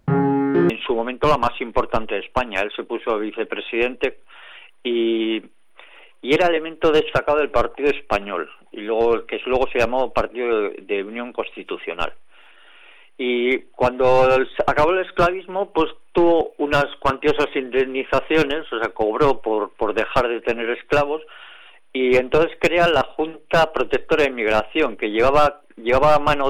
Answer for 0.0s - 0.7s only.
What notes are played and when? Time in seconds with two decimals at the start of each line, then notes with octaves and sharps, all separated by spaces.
0.08 C#3
0.55 F3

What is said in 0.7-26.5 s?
en su momento la más importante de España. Él se puso vicepresidente y, era elemento destacado del Partido Español, y luego que luego se llamó Partido de Unión Constitucional. Y cuando acabó el esclavismo, pues tuvo unas cuantiosas indemnizaciones, o sea, cobró por, por dejar de tener esclavos, y entonces crea la Junta Protectora de Inmigración, que llevaba, llevaba mano